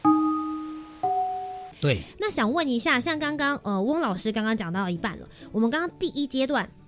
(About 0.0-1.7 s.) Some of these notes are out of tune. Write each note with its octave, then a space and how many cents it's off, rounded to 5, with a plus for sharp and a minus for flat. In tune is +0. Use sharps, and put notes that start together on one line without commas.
D#4 +0 G#5 +0 D#6 +0
G4 +0 F#5 +0